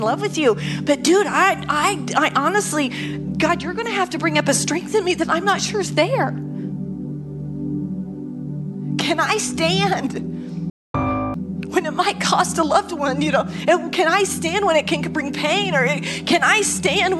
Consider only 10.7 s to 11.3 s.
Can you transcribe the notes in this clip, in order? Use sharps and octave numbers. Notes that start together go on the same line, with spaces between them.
G#1 D6